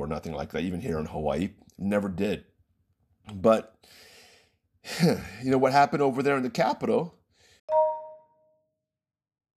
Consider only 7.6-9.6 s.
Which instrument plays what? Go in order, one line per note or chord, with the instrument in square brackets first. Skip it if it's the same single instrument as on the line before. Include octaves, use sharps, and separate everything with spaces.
[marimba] D#5 A#5